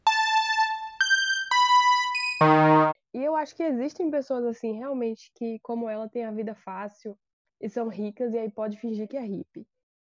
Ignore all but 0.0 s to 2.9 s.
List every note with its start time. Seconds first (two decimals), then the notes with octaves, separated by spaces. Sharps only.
0.07 A5
1.01 G6
1.51 B5
2.15 D#7
2.41 D#3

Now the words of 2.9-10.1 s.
E eu acho que existem pessoas assim, realmente, que, como ela, têm a vida fácil e são ricas, e aí pode fingir que é hippie.